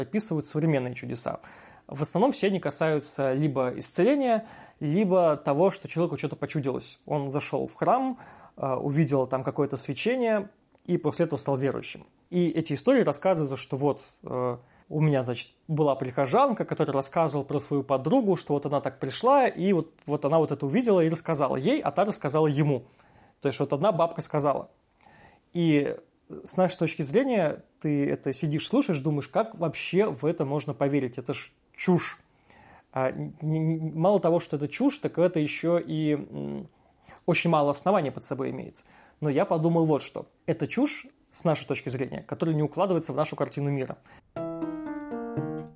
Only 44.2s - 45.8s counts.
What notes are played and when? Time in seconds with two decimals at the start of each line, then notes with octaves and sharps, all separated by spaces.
44.36 E3 E5
44.62 D#4
44.86 D4
45.11 A#3
45.37 D#3